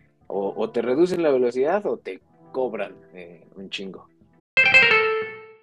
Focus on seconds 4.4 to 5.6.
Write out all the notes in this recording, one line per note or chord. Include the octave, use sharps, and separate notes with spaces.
C5
G5
C5
A#4
A4